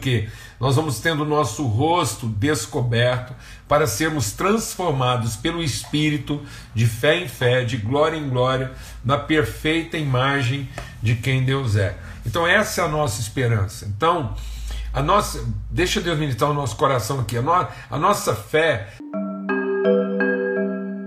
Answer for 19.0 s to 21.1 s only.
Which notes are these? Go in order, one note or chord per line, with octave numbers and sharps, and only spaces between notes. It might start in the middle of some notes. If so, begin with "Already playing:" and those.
Already playing: D4
G3
C4 G4
G3 B4
C4 G4
G3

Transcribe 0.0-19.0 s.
que? Nós vamos tendo o nosso rosto descoberto para sermos transformados pelo Espírito, de fé em fé, de glória em glória, na perfeita imagem de quem Deus é. Então, essa é a nossa esperança. Então, a nossa, deixa Deus militar o nosso coração aqui. A, no, a nossa fé